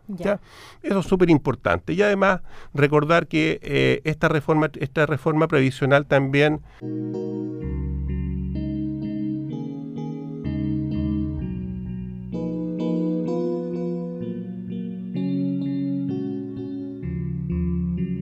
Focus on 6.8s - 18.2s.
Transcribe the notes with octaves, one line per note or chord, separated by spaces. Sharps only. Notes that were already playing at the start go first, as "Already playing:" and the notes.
Already playing: B2 G#3 D#4 F#4 A#4
B2 G#3 D#4 F#4 A#4
C#2 C#3 F#3
C#2 C#3 F#3
C#3 G#3 D#4
C#3 G#3 D#4
D#3 A#3 C#4 G#4
D#3 A#3 C#4 G#4
D#2 C#3 G#3 D#4
D#2 C#3 G#3 D#4
B1 B2 F#3
B1 B2 F#3
F3 A#3 D#4 G#4 B4
F3 A#3 D#4 G#4 B4
F3 B3 F4 B4
F3 B3 F4 B4
A#2 F#3 A#3
A#2 F#3 A#3
C#3 F#3 C#4
C#3 F#3 C#4
A#2 G#3 C#4 F#4
A#2 G#3 C#4 F#4
D#2 C#3 F3
D#2 C#3 F3
C#3 F#3